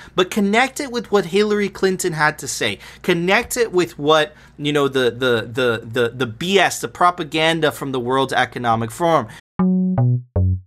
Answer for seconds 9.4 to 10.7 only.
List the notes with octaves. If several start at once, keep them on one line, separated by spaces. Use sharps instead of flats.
F#3
B2
F#2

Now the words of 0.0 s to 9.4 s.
But connect it with what Hillary Clinton had to say. Connect it with what you know the the the the, the BS, the propaganda from the World Economic Forum.